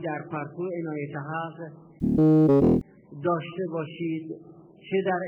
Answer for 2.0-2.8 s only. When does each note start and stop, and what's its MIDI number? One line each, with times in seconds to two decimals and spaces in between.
2.01 2.15 26
2.18 2.47 51
2.48 2.58 49
2.61 2.75 28